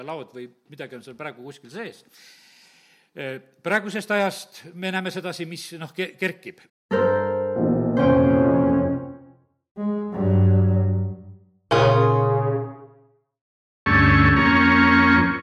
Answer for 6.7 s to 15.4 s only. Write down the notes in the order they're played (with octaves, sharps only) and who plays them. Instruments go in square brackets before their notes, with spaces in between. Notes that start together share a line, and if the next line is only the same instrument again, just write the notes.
[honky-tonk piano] G2 [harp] A4 A#4 C5
[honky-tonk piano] A#1 B2 E3
[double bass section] F2 C3 F3 [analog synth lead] C#4 [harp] C5 G5
[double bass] G#3
G2 F#3
[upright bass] A#2 D#4 [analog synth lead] C#3 [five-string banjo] C#4 F4 G#4 [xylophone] A#4
[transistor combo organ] D2 G2 A3 C#4 C#6
F2 A#3 C#4 C#6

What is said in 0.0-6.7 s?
laod või midagi on seal praegu kuskil sees. praegusest ajast me näeme sedasi, mis noh, kerkib.